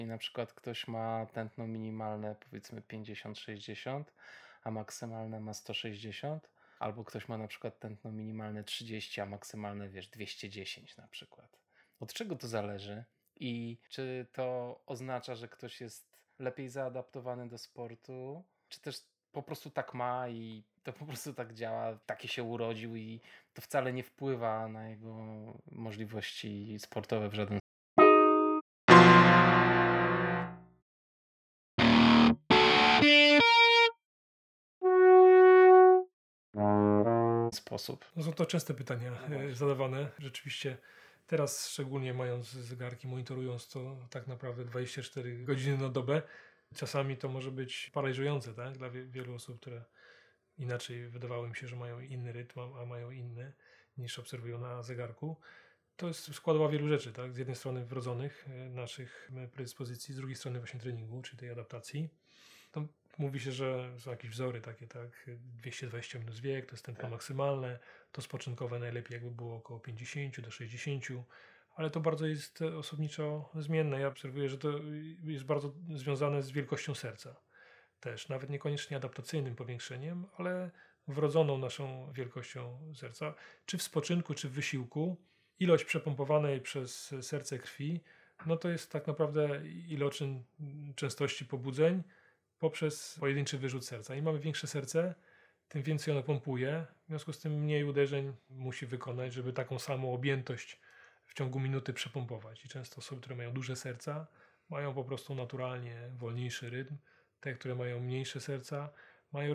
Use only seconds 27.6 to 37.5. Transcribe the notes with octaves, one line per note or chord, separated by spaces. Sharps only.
D#4 F#4 G#4
B1 B2 F3 C6
D#2 A#2
F#4 A4
D4
A#4
F#4
G#2
A#2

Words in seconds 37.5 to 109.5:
sposób. No są to częste pytania no zadawane. Rzeczywiście teraz szczególnie mając zegarki, monitorując to tak naprawdę 24 godziny na dobę, czasami to może być paraliżujące tak? dla wielu osób, które inaczej wydawało im się, że mają inny rytm, a mają inny niż obserwują na zegarku to jest składowa wielu rzeczy, tak? Z jednej strony wrodzonych e, naszych e, predyspozycji, z drugiej strony właśnie treningu, czyli tej adaptacji. To mówi się, że są jakieś wzory takie, tak? 220 minus wiek, to jest tempo tak. maksymalne, to spoczynkowe najlepiej jakby było około 50 do 60, ale to bardzo jest osobniczo zmienne. Ja obserwuję, że to jest bardzo związane z wielkością serca też, nawet niekoniecznie adaptacyjnym powiększeniem, ale wrodzoną naszą wielkością serca, czy w spoczynku, czy w wysiłku ilość przepompowanej przez serce krwi, no to jest tak naprawdę iloczyn częstości pobudzeń poprzez pojedynczy wyrzut serca. Im mamy większe serce, tym więcej ono pompuje, w związku z tym mniej uderzeń musi wykonać, żeby taką samą objętość w ciągu minuty przepompować. I często osoby, które mają duże serca, mają po prostu naturalnie wolniejszy rytm. Te, które mają mniejsze serca, mają